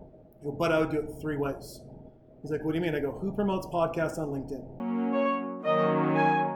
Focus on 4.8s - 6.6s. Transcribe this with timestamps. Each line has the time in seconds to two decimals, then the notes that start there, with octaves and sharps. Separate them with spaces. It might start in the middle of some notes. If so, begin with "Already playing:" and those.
Already playing: F#3 A#3 C#4
5.14 C#5
5.65 D#3 F#3 A#3 C#4 D#5
6.15 G#5